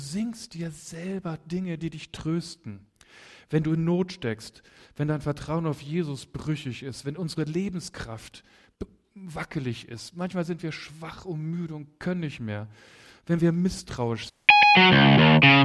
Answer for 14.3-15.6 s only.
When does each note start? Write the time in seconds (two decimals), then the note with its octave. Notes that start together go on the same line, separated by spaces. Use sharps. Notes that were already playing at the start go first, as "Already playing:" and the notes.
14.50 G#5
14.63 G#5
14.77 F#3
14.92 C#2
15.18 D#2
15.43 C#3